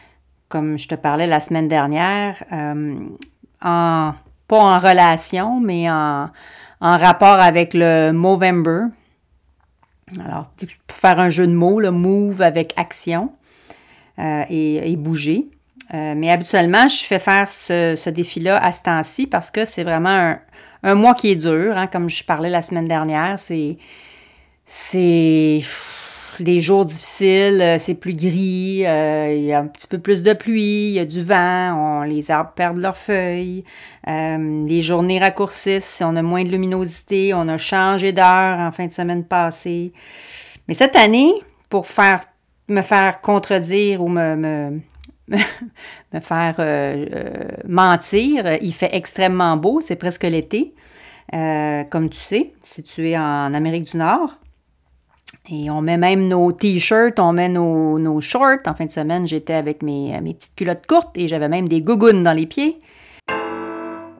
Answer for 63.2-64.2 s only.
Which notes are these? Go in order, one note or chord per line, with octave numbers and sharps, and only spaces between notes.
G1 E4 A4 C5 G#5 A5 F7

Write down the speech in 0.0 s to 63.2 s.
comme je te parlais la semaine dernière. Euh, en, pas en relation, mais en, rapport avec le Movember. Alors, pour faire un jeu de mots, le move avec action euh, et, bouger. Euh, mais habituellement, je fais faire ce, défi-là à ce temps-ci parce que c'est vraiment un, mois qui est dur. Hein, comme je parlais la semaine dernière, c'est. C'est des jours difficiles, euh, c'est plus gris, euh, il y a un petit peu plus de pluie, il y a du vent, les arbres perdent leurs feuilles, euh, les journées raccourcissent, on a moins de luminosité, on a changé d'heure en fin de semaine passée. Mais cette année, pour faire me faire contredire ou me faire mentir, il fait extrêmement beau, c'est presque l'été. comme tu sais, si tu es en Amérique du Nord. Et on met même nos t-shirts, on met nos, shorts. En fin de semaine, j'étais avec mes, mes, petites culottes courtes et j'avais même des gougounes dans les pieds.